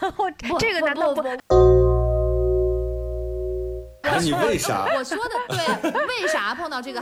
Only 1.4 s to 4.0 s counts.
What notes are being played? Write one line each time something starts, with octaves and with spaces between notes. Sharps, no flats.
A#1 F#4 C5 D#5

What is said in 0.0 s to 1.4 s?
我这个难道不？